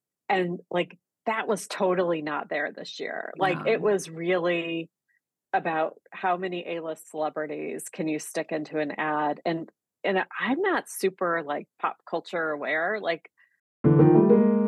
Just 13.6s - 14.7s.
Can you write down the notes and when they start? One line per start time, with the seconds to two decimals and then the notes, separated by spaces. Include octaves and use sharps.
13.84 D3 E3
13.99 D#3 F3
14.14 G3 A3
14.29 G#3 A#3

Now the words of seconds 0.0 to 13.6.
And like that was totally not there this year. Like no. it was really about how many A-list celebrities can you stick into an ad and and I'm not super like pop culture aware like